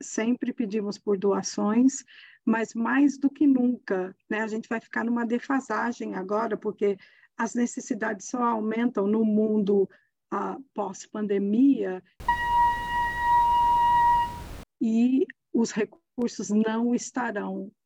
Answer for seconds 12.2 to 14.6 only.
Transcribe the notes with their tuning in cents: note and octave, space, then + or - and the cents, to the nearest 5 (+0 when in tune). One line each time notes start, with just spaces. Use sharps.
A#5 +40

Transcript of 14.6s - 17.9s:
e os recursos não estarão